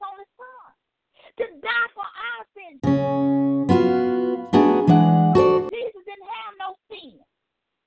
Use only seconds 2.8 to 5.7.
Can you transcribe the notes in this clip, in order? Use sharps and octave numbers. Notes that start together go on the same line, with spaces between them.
C#3 C#4
B3 F4 F#4 F5
A3 B3 D4 D#4 F#4 G#4
E3 G#3 D4 F#5
F#4 A4 C5 D5